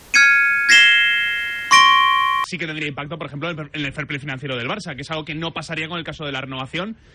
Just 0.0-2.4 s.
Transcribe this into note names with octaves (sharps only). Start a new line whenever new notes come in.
F6 G#6 C#7 D#7
G#6 A#6 C7 E7 G7
C6 C#6 A#6 D7 G7